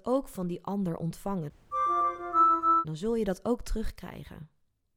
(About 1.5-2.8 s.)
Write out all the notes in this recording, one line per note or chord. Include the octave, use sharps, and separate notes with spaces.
C5 D6
F4
C5
F4
E4 E6
E4
E4 E6